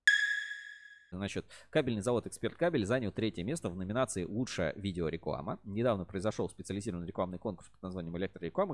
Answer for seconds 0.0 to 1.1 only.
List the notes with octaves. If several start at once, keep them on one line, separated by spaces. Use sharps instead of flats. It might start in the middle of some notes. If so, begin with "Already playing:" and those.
G#6